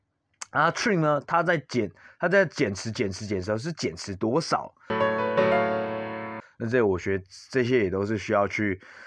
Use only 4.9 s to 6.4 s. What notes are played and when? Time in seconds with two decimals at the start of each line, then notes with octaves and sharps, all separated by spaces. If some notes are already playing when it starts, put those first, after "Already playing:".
Already playing: A2 F#3 A3 B5
5.00 C#5
5.18 B4
5.37 A2 F#3 A3 C#5
5.52 F5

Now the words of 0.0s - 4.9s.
啊，Trim 呢，他在减，他在减持、减持、减持，是减持多少？